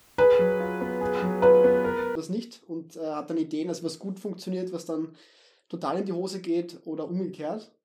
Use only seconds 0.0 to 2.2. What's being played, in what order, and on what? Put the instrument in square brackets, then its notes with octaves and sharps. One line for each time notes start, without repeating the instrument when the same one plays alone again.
[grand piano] G#4 [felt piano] B4
[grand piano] F#3
F4
B3
G#4
F#3
[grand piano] F4 [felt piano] B4
[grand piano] B3
A#4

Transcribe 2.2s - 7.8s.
was nicht und äh, hat dann Ideen, dass was gut funktioniert, was dann total in die Hose geht oder umgekehrt.